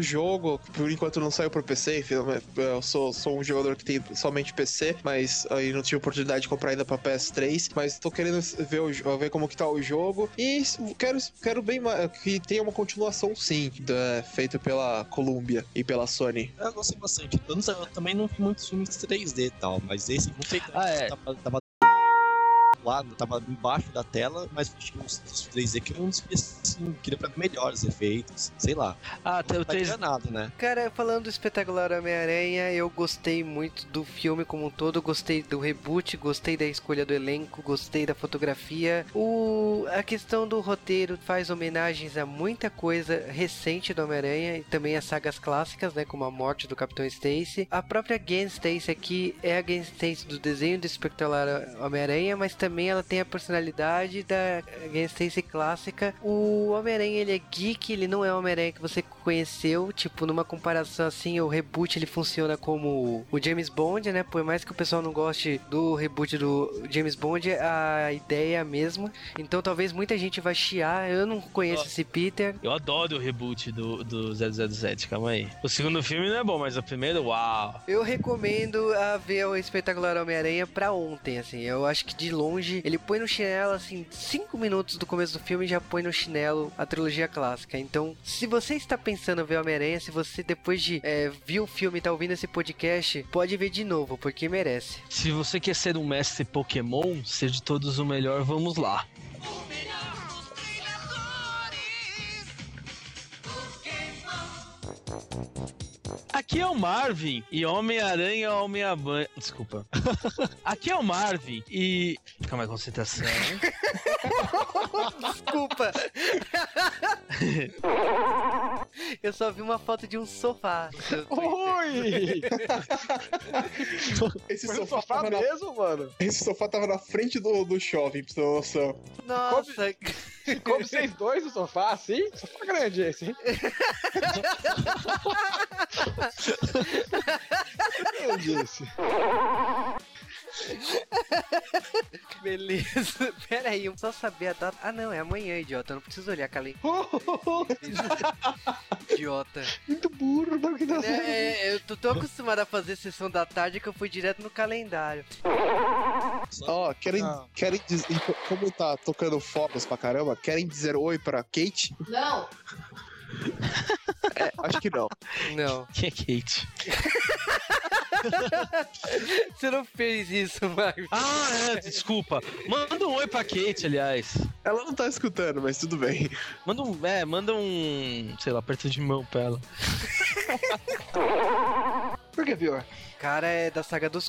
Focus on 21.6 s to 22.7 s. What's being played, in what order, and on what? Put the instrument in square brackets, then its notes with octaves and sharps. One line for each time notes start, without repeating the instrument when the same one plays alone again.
[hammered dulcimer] A#4